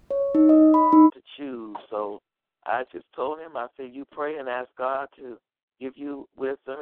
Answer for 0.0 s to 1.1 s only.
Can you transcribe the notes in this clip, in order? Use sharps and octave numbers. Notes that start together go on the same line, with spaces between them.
C#5
D#4
D#5
B5
D#4